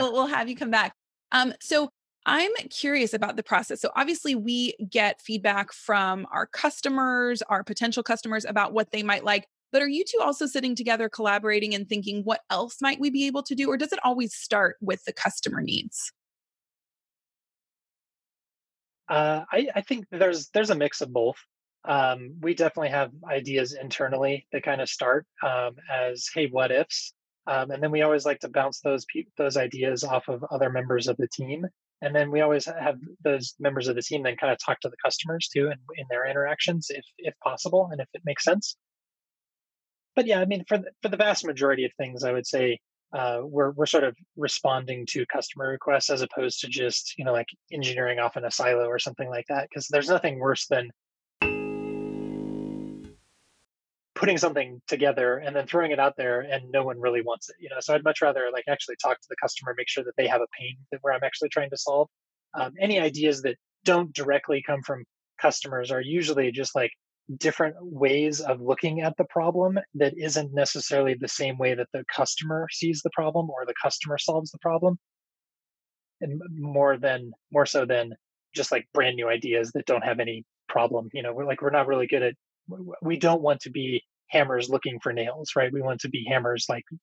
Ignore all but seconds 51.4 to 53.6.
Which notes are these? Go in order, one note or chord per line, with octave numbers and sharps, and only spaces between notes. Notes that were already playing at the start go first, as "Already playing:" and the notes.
G#1 G#4 E7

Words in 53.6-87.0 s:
putting something together and then throwing it out there and no one really wants it. You know, so I'd much rather like actually talk to the customer, make sure that they have a pain that where I'm actually trying to solve. Um, any ideas that don't directly come from customers are usually just like different ways of looking at the problem that isn't necessarily the same way that the customer sees the problem or the customer solves the problem. And more than more so than just like brand new ideas that don't have any problem you know we're like we're not really good at we don't want to be hammers looking for nails right? We want to be hammers like